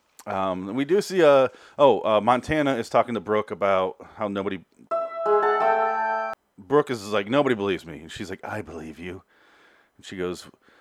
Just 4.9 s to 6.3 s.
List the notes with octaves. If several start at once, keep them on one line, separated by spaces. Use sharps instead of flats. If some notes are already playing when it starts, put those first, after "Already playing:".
E5
G#3 G#4
F#5 A5
A3 G5 E6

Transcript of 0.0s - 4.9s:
Um, we do see a oh uh, Montana is talking to Brooke about how nobody